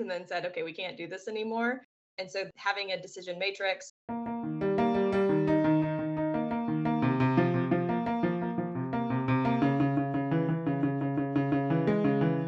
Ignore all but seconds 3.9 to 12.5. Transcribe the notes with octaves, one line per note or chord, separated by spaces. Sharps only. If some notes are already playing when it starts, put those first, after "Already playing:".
A#3
A#3
D#3
G3
A#3
G3
G3
D#3
D#4
D#3
D#4
D#3
D#4
A#3
A#3
D#3
A#3
C3
C3
F3
C3
F3
A#3
A#3
F3
A#3
F3
C3
A#3
C3
C3
A#3
C#3
C#3
C#3
C#3
E3
E3
C#3
C#3
C#3
C#3
C#3
C#3
E3
G#3
C#3
E3